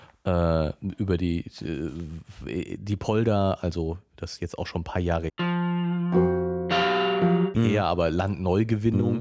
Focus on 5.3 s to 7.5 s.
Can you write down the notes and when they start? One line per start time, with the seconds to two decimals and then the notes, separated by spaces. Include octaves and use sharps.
5.39 F3
6.12 F2 F#4 C5
6.71 F#3 G4 F5
7.21 F3